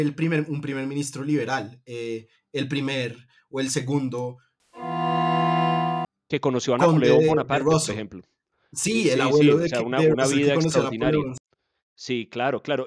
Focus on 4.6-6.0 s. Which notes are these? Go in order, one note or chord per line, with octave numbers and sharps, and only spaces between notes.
E3 B3 F4